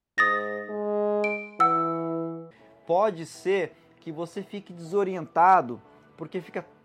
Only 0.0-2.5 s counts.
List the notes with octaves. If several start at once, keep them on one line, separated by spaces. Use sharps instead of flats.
G#2 D#6 A6 A#6
G#3
D7
E3 F#5 E6